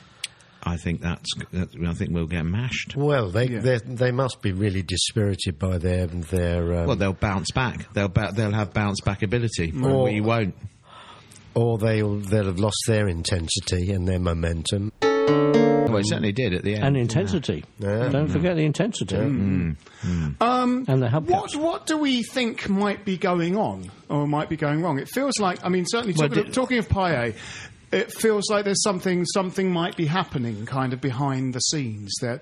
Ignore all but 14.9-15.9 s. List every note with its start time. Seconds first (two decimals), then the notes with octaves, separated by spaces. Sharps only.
15.02 C#4 A4
15.27 D3
15.54 A#3